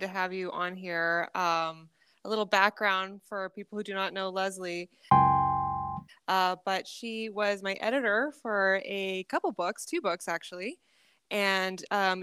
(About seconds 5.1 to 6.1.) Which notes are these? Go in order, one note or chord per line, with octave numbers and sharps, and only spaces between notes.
C#2 F#2 G5 G#5 C6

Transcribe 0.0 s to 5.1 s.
to have you on here. Um, a little background for people who do not know Leslie,